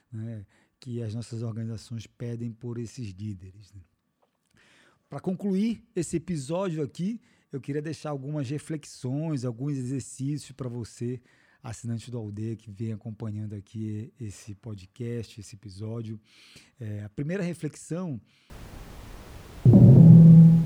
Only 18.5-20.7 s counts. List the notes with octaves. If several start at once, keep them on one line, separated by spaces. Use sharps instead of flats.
A#2
F#3
A#2
B2
E3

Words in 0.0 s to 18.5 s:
né, que as nossas organizações pedem por esses líderes. Né? Para concluir esse episódio aqui, eu queria deixar algumas reflexões, alguns exercícios para você, assinante do Aldeia, que vem acompanhando aqui esse podcast, esse episódio. É, a primeira reflexão